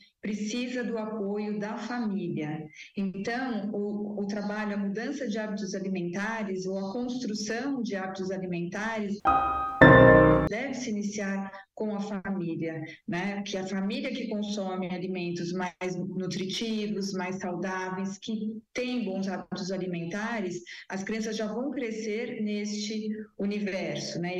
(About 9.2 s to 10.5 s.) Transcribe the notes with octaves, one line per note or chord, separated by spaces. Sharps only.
G5 D#6
B1 D#3 C4 C5 A6